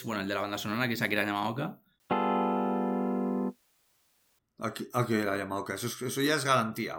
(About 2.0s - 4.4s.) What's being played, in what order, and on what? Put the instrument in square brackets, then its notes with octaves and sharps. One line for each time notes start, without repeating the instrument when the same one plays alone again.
[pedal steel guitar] G3 B3 F4 G#4 A4